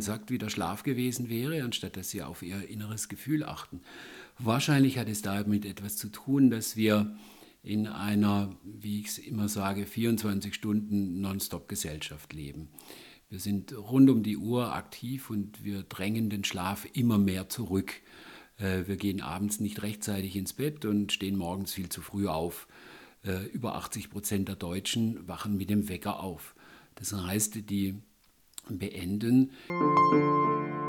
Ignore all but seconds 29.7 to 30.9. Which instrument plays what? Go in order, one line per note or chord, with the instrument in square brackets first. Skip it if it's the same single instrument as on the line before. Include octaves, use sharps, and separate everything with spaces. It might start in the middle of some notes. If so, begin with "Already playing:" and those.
Already playing: [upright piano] F3 [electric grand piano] C6
[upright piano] D3
[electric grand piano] C6
[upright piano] D3
A3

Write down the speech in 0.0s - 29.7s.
sagt, wie der Schlaf gewesen wäre, anstatt dass sie auf ihr inneres Gefühl achten. Wahrscheinlich hat es damit etwas zu tun, dass wir in einer, wie ich es immer sage, 24 Stunden Nonstop-Gesellschaft leben. Wir sind rund um die Uhr aktiv und wir drängen den Schlaf immer mehr zurück. Äh, wir gehen abends nicht rechtzeitig ins Bett und stehen morgens viel zu früh auf. Äh, über 80 Prozent der Deutschen wachen mit dem Wecker auf. Das heißt, die beenden